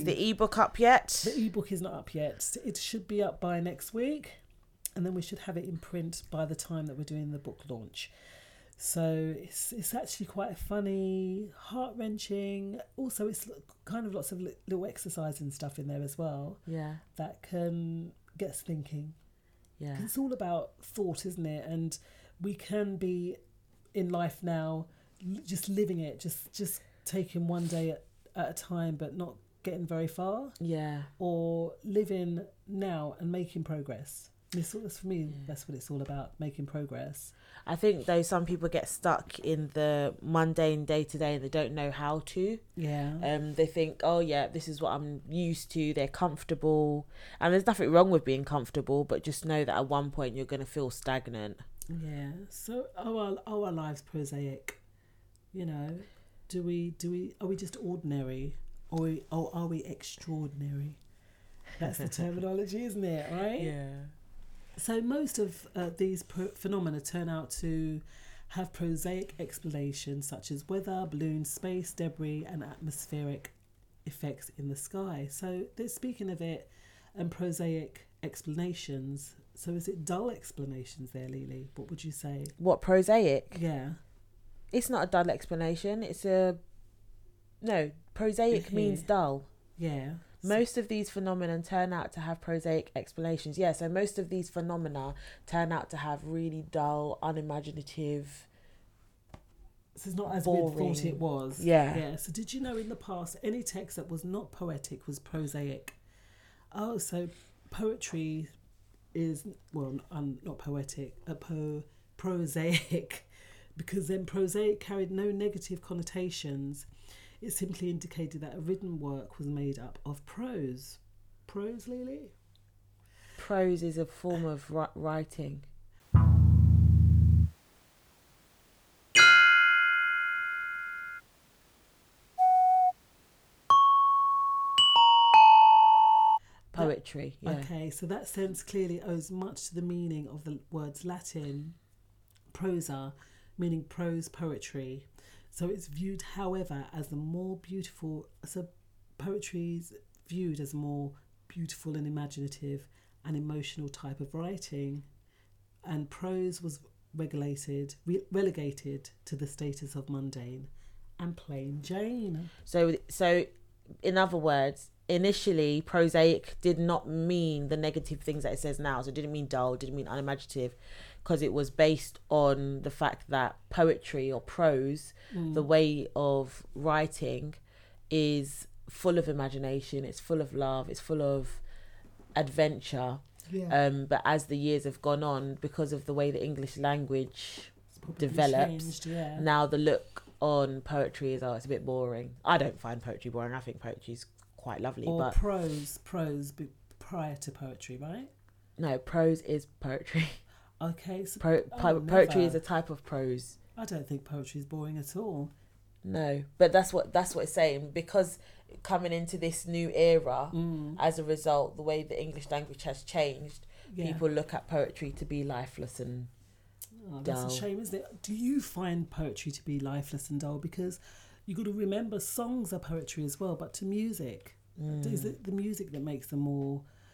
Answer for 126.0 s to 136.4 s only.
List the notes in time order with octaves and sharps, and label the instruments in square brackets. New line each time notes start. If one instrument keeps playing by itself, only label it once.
[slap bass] E2 A2 D3 D#3
[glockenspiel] F6 F#6 G#6 C7 D#7 F#7
[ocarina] F#5
[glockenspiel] C#6
F#7
A#5
A5